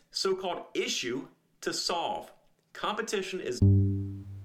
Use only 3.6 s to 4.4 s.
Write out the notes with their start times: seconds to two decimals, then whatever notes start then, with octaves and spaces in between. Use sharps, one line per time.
3.62 G2